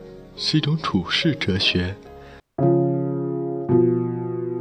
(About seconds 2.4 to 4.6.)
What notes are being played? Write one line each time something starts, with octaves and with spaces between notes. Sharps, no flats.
C#3 F3
B2 F3